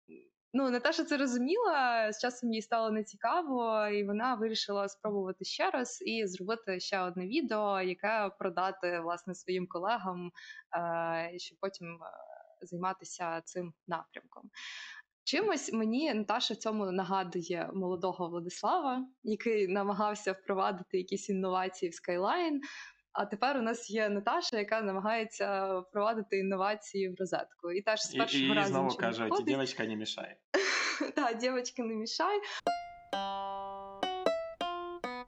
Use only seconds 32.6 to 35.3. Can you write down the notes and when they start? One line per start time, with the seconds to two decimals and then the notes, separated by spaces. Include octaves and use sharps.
32.67 F5
33.13 G3
34.03 F#4
34.26 E5
34.61 F4
35.04 B3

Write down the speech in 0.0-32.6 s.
Ну, Наташа це розуміла, з часом їй стало нецікаво, і вона вирішила спробувати ще раз і зробити ще одне відео, яке продати власне своїм колегам, е, щоб потім е, займатися цим напрямком. Чимось мені Наташа в цьому нагадує молодого Владислава, який намагався впровадити якісь інновації в Skyline, а тепер у нас є Наташа, яка намагається впровадити інновації в розетку. І теж з першого і разу знову нічого кажуть, дівчинка не мішає. Так, дівчинка не мішай.